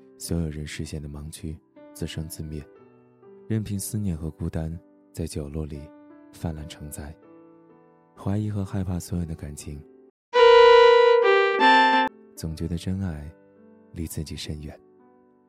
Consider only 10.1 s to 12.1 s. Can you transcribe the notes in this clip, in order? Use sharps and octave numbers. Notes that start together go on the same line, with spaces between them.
A#4 B4
G4
C4 A5